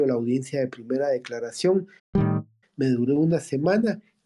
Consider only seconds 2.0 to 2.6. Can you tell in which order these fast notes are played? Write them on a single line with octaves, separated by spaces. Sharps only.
G3 D#3 A2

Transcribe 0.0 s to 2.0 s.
la audiencia de primera declaración.